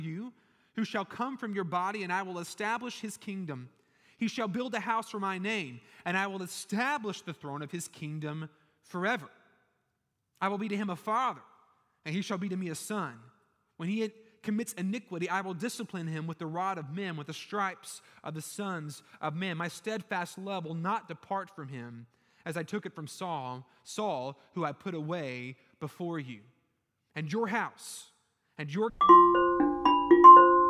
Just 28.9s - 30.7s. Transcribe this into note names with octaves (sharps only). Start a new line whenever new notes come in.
D6
F4 C6
C5
D4
D4 B5
F4
C6
C5